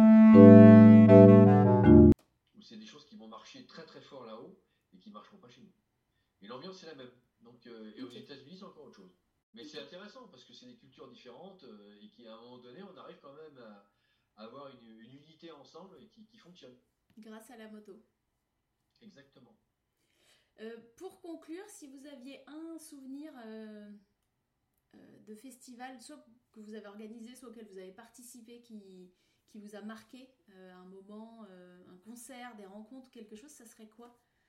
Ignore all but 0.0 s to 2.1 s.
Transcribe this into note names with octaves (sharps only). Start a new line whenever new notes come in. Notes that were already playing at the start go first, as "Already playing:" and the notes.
Already playing: A3
A2 G3 D4 G4 B4
A2 G3 A3 D4 G4 B4
A3
D3
B2
E2 B2 D3 A3 D4 F4